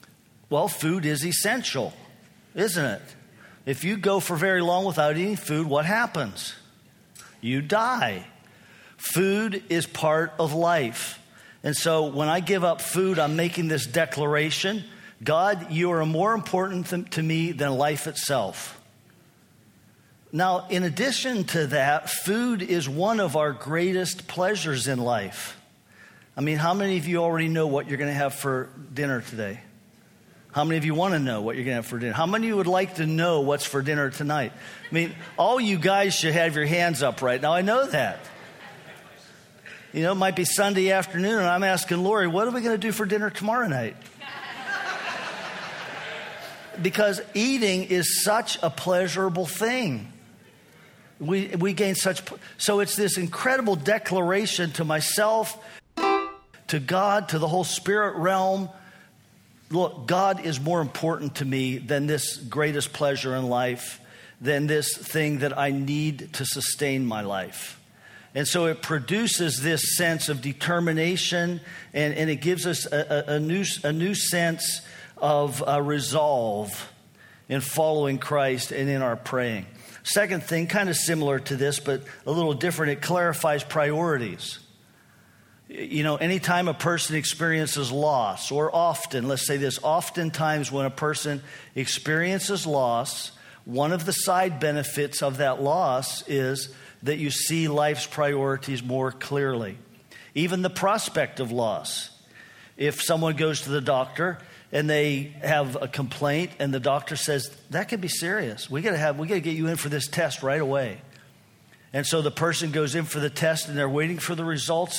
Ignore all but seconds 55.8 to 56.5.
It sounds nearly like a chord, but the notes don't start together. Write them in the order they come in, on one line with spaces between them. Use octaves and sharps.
E4 C5 G4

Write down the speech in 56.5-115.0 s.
to God, to the whole spirit realm look, God is more important to me than this greatest pleasure in life, than this thing that I need to sustain my life. And so it produces this sense of determination and, and it gives us a, a, a new, a new sense of uh, resolve in following Christ and in our praying. Second thing, kind of similar to this, but a little different, it clarifies priorities. You know, anytime a person experiences loss, or often, let's say this, oftentimes when a person experiences loss, one of the side benefits of that loss is that you see life's priorities more clearly. Even the prospect of loss. If someone goes to the doctor and they have a complaint and the doctor says, that could be serious. We gotta have, we gotta get you in for this test right away. And so the person goes in for the test and they're waiting for the results